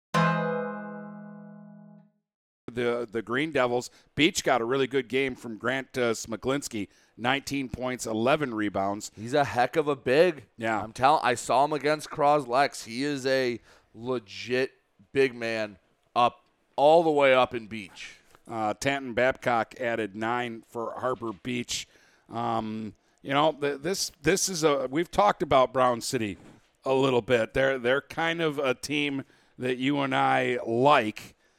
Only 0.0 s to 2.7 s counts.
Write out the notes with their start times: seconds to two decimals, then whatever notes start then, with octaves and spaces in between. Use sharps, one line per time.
0.14 E3 G#3 B4 C5 D#5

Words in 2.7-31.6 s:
the the Green Devils. Beach got a really good game from Grant uh, Smaglinski, 19 points, 11 rebounds. He's a heck of a big. Yeah. I'm telling. I saw him against Croslex. He is a legit big man up all the way up in Beach. Uh, Tanton Babcock added nine for Harbor Beach. Um, you know, th- this this is a we've talked about Brown City a little bit. They're they're kind of a team that you and I like,